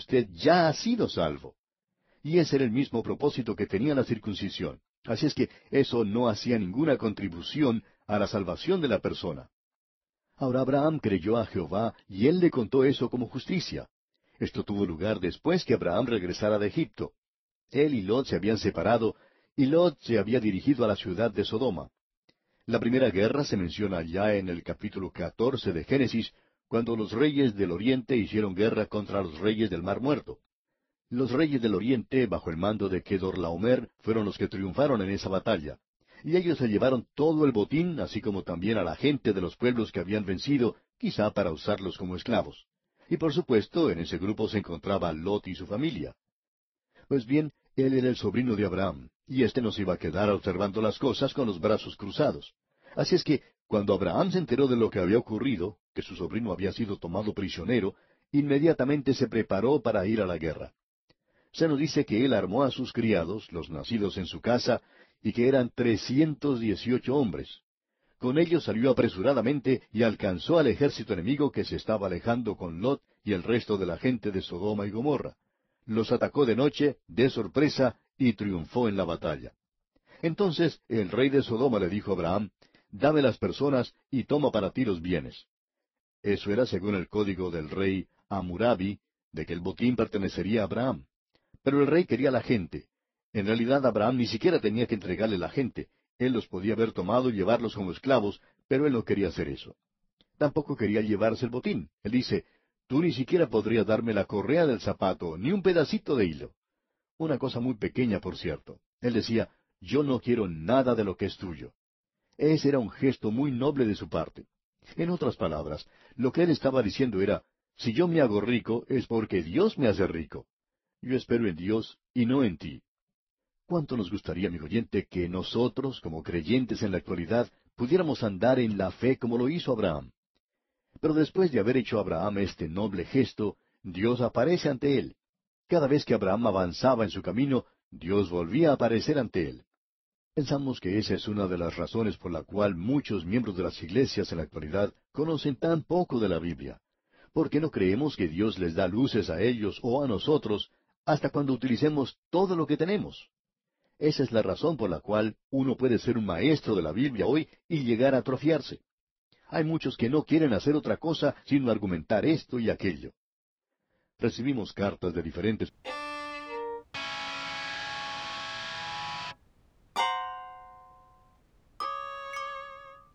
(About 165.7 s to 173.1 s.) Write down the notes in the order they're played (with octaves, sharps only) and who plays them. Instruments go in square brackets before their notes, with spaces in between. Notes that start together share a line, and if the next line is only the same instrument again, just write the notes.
[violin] D4
[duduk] A#4
[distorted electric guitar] C#4 E4
[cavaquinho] C5 F#5 A#5 D6
[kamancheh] C#5 [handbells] D6 [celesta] D#6
[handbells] D6 C#7